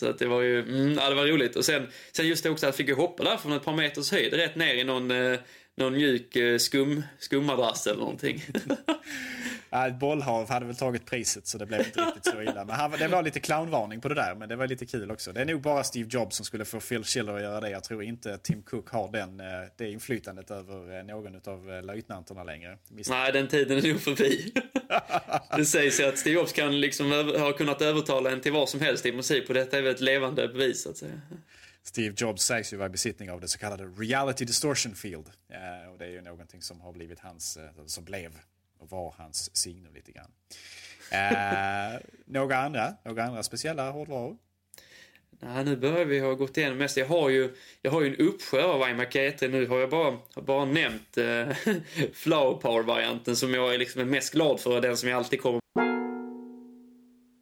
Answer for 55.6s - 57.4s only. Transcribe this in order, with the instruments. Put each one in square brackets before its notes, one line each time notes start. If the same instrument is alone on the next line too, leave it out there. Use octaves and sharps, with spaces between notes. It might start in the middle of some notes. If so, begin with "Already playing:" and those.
[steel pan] B3 F#4 A4 A#4 F5 G#5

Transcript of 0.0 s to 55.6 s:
Så att det var ju, mm, ja, det var roligt. Och sen, sen just det också att jag fick hoppa där från ett par meters höjd rätt ner i någon, eh, någon mjuk eh, skum, skummadrass eller någonting. Ja, ett bollhav hade väl tagit priset så det blev inte riktigt så illa. Men han, det var lite clownvarning på det där, men det var lite kul också. Det är nog bara Steve Jobs som skulle få Phil Schiller att göra det. Jag tror inte Tim Cook har den, eh, det inflytandet över eh, någon av eh, löjtnanterna längre. Nej, den tiden är nog förbi. det sägs ju att Steve Jobs kan liksom ha kunnat övertala en till vad som helst i musik och detta är väl ett levande bevis så att säga. Steve Jobs sägs ju vara i besittning av det så kallade reality distortion field. Eh, och det är ju någonting som har blivit hans, eh, som blev och var hans signum lite grann. Eh, några andra, några andra speciella hårdvaror? Nej, nu börjar vi ha gått igenom mest. Jag har ju, jag har ju en uppsjö av iMac G3. Nu har jag bara, har bara nämnt eh, Flower Power-varianten som jag är liksom mest glad för och den som jag alltid kommer